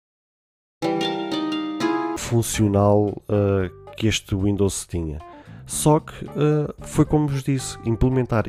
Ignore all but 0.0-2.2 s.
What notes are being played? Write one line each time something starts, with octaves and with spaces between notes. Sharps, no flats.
E3 G3
A#4 F5 A5
D#4 D5
F5
E4 F4 G#4